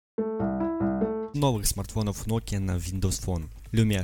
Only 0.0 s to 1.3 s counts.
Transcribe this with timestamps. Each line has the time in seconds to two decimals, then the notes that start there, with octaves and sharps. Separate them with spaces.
0.18 A3
0.39 C2
0.60 E4
0.80 C2
1.01 A3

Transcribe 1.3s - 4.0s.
новых смартфонов Nokia на Windows Phone Lumia